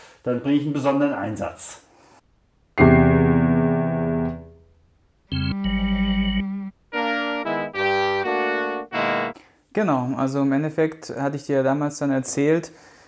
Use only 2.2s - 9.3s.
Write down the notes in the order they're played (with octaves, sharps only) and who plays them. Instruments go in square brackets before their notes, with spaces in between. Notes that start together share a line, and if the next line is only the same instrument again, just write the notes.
[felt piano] E2 C3 G4 C7
[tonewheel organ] F2 C#3 C4 [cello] G3
[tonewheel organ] G#1 F#3
[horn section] A#3 D4 A#4
D#3 G#3 B3 E4
G2 G4
A3 A#3 D4 F#4
B2 D#3 G#3 A#3 E4 F#4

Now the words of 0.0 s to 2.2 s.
dann bringe ich einen besonderen Einsatz.